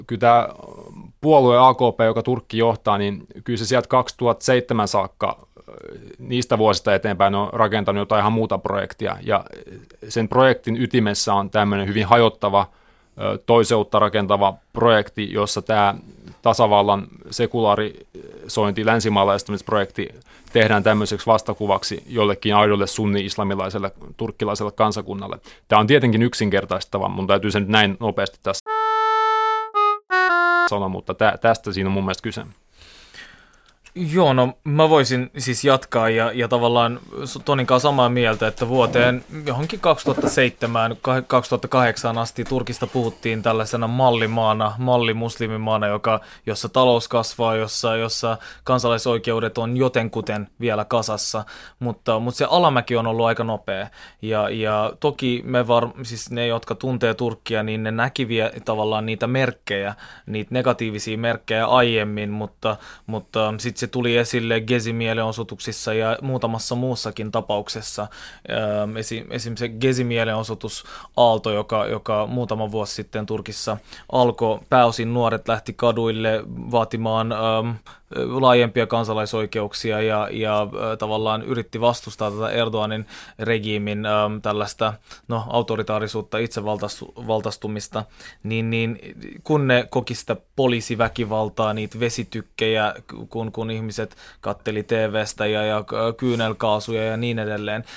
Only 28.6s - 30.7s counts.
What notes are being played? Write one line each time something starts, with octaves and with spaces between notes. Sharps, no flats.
A4
G#4
F#4
F4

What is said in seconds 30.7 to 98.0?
sanoa, mutta tästä siinä on mun mielestä kyse. Joo, no mä voisin siis jatkaa ja, ja tavallaan Tonin kanssa samaa mieltä, että vuoteen johonkin 2007, 2008 asti Turkista puhuttiin tällaisena mallimaana, mallimuslimimaana, joka, jossa talous kasvaa, jossa, jossa kansalaisoikeudet on jotenkuten vielä kasassa, mutta, mutta se alamäki on ollut aika nopea. Ja, ja toki me var, siis ne, jotka tuntee Turkkia, niin ne näkiviä tavallaan niitä merkkejä, niitä negatiivisia merkkejä aiemmin, mutta, mutta sitten se tuli esille Gezi-mielenosoituksissa ja muutamassa muussakin tapauksessa. Esim. esim. se Gezi-mielenosoitus Aalto, joka, joka muutama vuosi sitten Turkissa alkoi, pääosin nuoret lähti kaduille vaatimaan laajempia kansalaisoikeuksia ja, ja tavallaan yritti vastustaa tätä Erdoganin regiimin ähm, tällaista no, autoritaarisuutta, itsevaltastumista, niin, niin kun ne koki sitä poliisiväkivaltaa, niitä vesitykkejä, kun, kun ihmiset katteli TVstä ja, ja kyynelkaasuja ja niin edelleen,